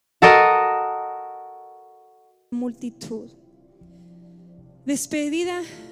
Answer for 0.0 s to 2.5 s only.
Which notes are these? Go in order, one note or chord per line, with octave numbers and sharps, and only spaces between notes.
F#4 A4 A#4 D#5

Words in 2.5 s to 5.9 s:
multitud. Despedida